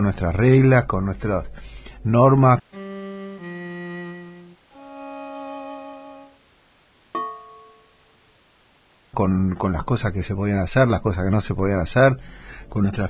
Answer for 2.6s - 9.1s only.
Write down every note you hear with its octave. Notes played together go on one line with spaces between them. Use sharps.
G3
F3
C#4 D#5
A4 E5 F5 C#6